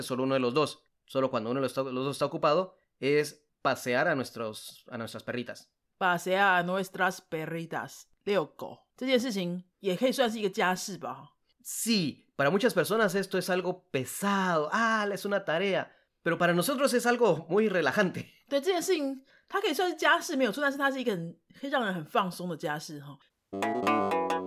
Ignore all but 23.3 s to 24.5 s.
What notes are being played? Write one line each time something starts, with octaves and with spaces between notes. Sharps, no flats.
G2
A2 C#3
B2
G2
A2 D3
G2
F#2 E3
E3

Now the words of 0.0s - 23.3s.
solo uno de los dos, solo cuando uno de los, dos está ocupado, es pasear a, nuestros, a nuestras perritas. 把谁啊 nuestras perritas 遛狗这件事情也可以算是一个家事吧。Sí, para muchas personas esto es algo pesado, ah, es una tarea, pero para nosotros es algo muy relajante. 对这件事情，它可以算是家事没有错，但是它是一个很可以让人很放松的家事哈。